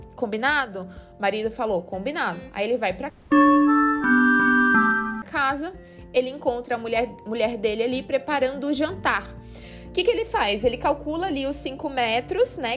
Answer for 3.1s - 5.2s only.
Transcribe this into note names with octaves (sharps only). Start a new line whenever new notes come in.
D4 C#5
A4
B3 G4
B3
A3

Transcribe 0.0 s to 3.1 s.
Combinado? Marido falou: combinado. Aí ele vai para